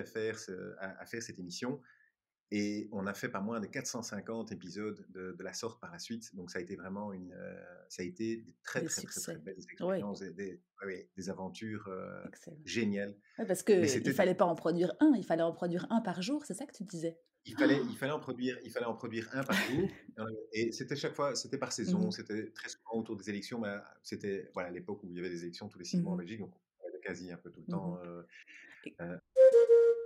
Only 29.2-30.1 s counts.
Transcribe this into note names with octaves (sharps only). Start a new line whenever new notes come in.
C5
A#4
A#4